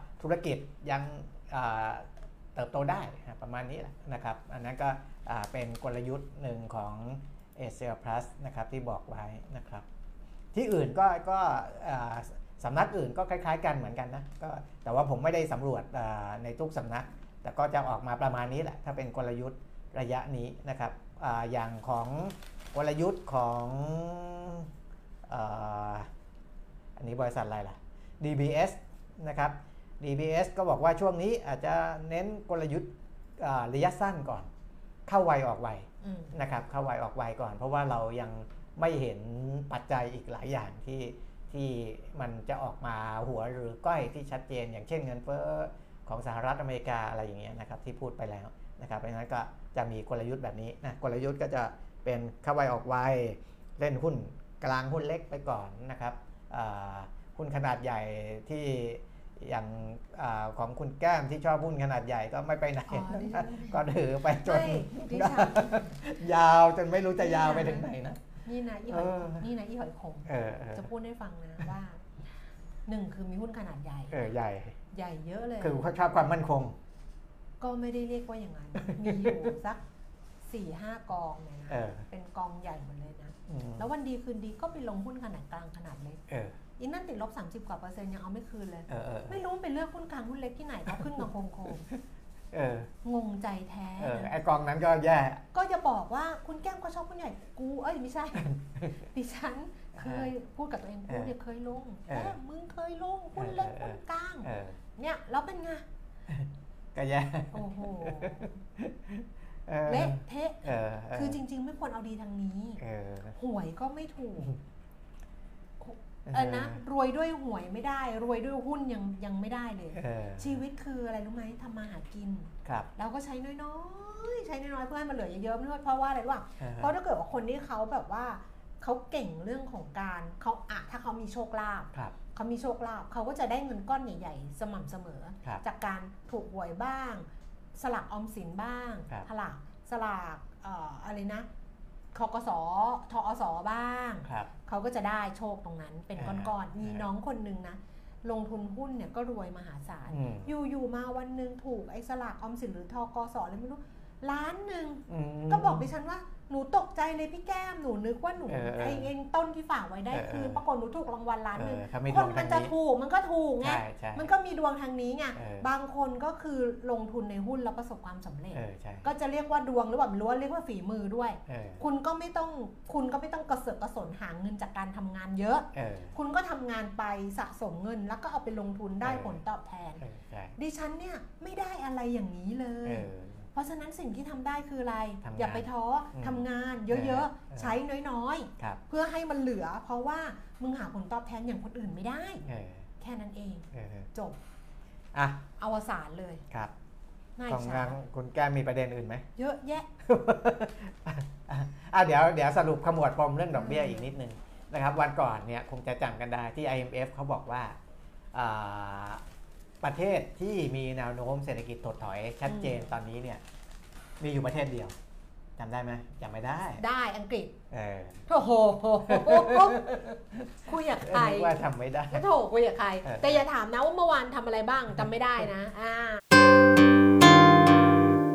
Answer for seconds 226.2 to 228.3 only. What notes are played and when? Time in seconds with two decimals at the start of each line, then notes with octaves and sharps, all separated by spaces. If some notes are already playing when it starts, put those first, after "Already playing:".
226.31 G2 C5
226.77 G2
227.21 D#3 F4
227.67 G2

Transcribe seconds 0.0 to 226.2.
ธุรกิจยังอ่าเติบโตได้ประมาณนี้แหละนะครับ อันนั้นก็เป็นกลยุทธ์หนึ่งของ a s i a Plus นะครับที่บอกไว้ นะครับที่อื่นก็ก็อ่าสำนักอื่นก็คล้าย ๆ กันเหมือนกันนะก็แต่ว่าผมไม่ได้สำรวจในทุกสำนักแต่ก็จะออกมาประมาณนี้แหละ ถ้าเป็นกลยุทธ์ระยะนี้นะครับออย่างของกลยุทธ์ของออันนี้บริษัทอะไรล่ะ DBS นะครับ DBS ก็บอกว่าช่วงนี้อาจจะ เน้นกลยุทธ์อ่าระยะสั้นก่อนเข้าไวออกไวอืมนะครับเข้าไวออกไวก่อน เพราะว่าเรายังไม่เห็นปัจจัยอีกหลายอย่างที่ที่มันจะออกมาหัวหรือก้อยที่ชัดเจน อย่างเช่นเงินเฟ้อของสหรัฐอเมริกาอะไรอย่างเงี้ยนะครับที่พูดไปแล้วนะครับเพราะฉะนั้นก็จะมีกลยุทธ์แบบนี้นะกลยุทธ์ก็จะเป็นเข้าไวออกไวเล่นหุ้นกลางหุ้นเล็กไปก่อนนะครับอ่าหุ้นขนาดใหญ่ที่อย่างอาของคุณแก้มที่ชอบหุ้นขนาดใหญ่ก็ไม่ไปไหนอ๋อดิฉันก็ถือไปจนไม่ดิฉันยาวจนไม่รู้จะยาวไปถึงไหนนะนี่นะอีหอยเออนี่นะอีหอยขมเออเออจะพูดให้ฟังนะว่าหนึ่งคือมีหุ้นขนาดใหญ่เออใหญ่ใหญ่เยอะเลย คือเขาชอบความมั่นคงก็ไม่ได้เรียกว่าอย่างนั้นมีอยู่สัก สี่ห้ากองเนี่ยนะเออเป็นกองใหญ่หมดเลยนะอืมแล้ววันดีคืนดีก็ไปลงหุ้นขนาดกลางขนาดเล็กเอออีนั่นติดลบ 30 กว่าเปอร์เซ็นต์ยังเอาไม่คืนเลย เออเออไม่รู้มันไปเลือกหุ้นกลางหุ้นเล็กที่ไหนเขาขึ้นมาโคง เออๆงงใจแท้เออนะไอกองนั้นก็แย่ก็จะบอกว่าคุณแก้มก็ชอบหุ้นใหญ่กูเอ้ยไม่ใช่ดิฉันเคยพูดกับตัวเองพูดเนี่ยเคยลงเออแต้มมึงเคยลงหุ้นเล็กเออหุ้นกลางเออเนี่ยแล้วเป็นไงก็แย่โอ้โหออเละเทะเออเคือจริง ๆ ไม่ควรเอาดีทางนี้เออหวยก็ไม่ถูกเออเออนะรวยด้วยหวยไม่ได้ รวยด้วยหุ้นยังยังไม่ได้เลยเออชีวิตคืออะไรรู้ไหมทำมาหากินครับเราก็ใช้น้อยๆ ใช้น้อยๆเพื่อให้มันเหลือเยอะๆไม่เพราะว่าอะไรรู้ป่ะอ่าฮะเพราะถ้าเกิดว่าคนที่เขาแบบว่าเขาเก่งเรื่องของการเขาอะถ้าเขามีโชคลาภครับเขามีโชคลาภเขาก็จะได้เงินก้อนใหญ่ๆ สม่ำเสมอครับจากการถูกหวยบ้างสลากออมสินบ้างครับสลากสลากเอ่ออะไรนะทกสทอสบ้างครับ เขาก็จะได้โชคตรงนั้นเป็นอ่าก้อนๆมีอ่าน้องคนหนึ่งนะลงทุนหุ้นเนี่ยก็รวยมหาศาลอืมอยู่ๆมาวันหนึ่งถูกไอ้สลากออมสินหรือทกสอะไรไม่รู้ล้านหนึ่งอืมก็บอกดิฉันว่าหนูตกใจเลยพี่แก้มหนูนึกว่าหนูเออเออไอ้เองต้นที่ฝากไว้ได้เออคือเออปรากฏหนูถูกรางวัลล้านหนึ่งเออเขามีคนดวงมัทางจะนี้ถูกมันก็ถูกไงใช่ใช่มันก็มีดวงทางนี้ไงเออบางคนก็คือลงทุนในหุ้นแล้วประสบความสำเร็จเออใช่ก็จะเรียกว่าดวงหรือเปล่าไม่รู้ว่าเรียกว่าฝีมือด้วยเออคุณก็ไม่ต้องคุณก็ไม่ต้องกระเสือกกระสนหาเงินจากการทำงานเยอะเออคุณก็ทำงานไปสะสมเงิน แล้วก็เอาไปลงทุนได้เออผลตอบแทนเออใช่ดิฉันเนี่ยไม่ได้อะไรอย่างนี้เลยเออเพ ราะฉะนั้นสิ่งที่ทำได้คืออะไรทำงานอย่าไปท้ออมทำงานเยเออะอๆใช้น้อยครับๆเพื่อให้มันเหลือ เพราะว่ามึงหาผลตอบแทนอย่างคนอื่นไม่ได้เออแค่นั้นเองเออจบอะอวสานเลยครับน่าขอิองจฉาทางคุณแก้มมีประเด็นอื่นไหมเยอะแยะอะเดี๋ยวเดี๋ยวสรุปขมวดปมเรื่องดอกเบี้ยอีกนิดนึง นะครับ วันก่อนเนี่ยคงจะจำกันได้ที่ IMF เขาบอกว่า อ่าประเทศที่มีแนวโน้มเศรษฐกิจถดถอย ชัดเจนอืมตอนนี้เนี่ยมีอยู่ประเทศเดียวจำได้ไหมจำไม่ได้ ได้อังกฤษ เออโอ้โหคุยกับใครนึกว่าทำไม่ได้ก็โถคุยกับใครเออแต่อย่าถามนะว่าเมื่อวานทำอะไรบ้างจำไม่ได้นะอ่า